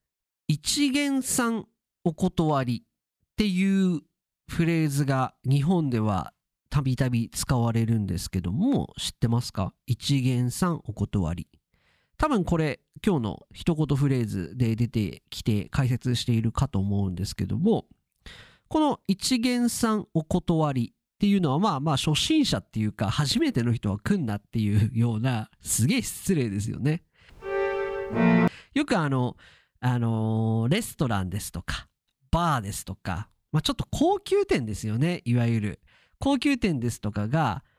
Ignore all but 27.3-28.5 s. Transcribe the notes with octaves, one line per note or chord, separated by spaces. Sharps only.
G4 A4 C#5
A#2 F3 F#3 A3 A#3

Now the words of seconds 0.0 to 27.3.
一元さんお断りっていうフレーズが日本ではたびたび使われるんですけども、知ってますか？一元さんお断り。多分これ今日の一言フレーズで出てきて解説しているかと思うんですけども、この一元さんお断りっていうのはまあまあ初心者っていうか初めての人は来んなっていうようなすげえ失礼ですよね。